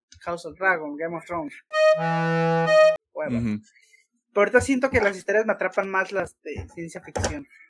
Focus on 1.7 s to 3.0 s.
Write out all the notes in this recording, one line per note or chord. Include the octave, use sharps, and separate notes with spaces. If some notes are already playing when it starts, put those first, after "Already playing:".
D#5
E3
D#5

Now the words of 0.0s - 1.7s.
House of Dragon, Game of Thrones,